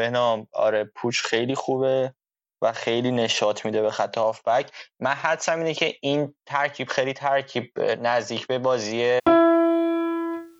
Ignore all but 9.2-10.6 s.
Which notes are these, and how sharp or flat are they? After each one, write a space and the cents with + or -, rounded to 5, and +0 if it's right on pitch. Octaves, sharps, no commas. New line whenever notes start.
E4 +20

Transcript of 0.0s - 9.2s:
بهنام آره پوچ خیلی خوبه. و خیلی نشاط میده به خط هافبک. من حدسم اینه که این ترکیب خیلی ترکیب نزدیک به بازی